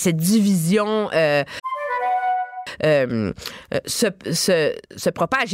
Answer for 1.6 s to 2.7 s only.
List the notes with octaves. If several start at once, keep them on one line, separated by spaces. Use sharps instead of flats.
C6
D5
B4
F#5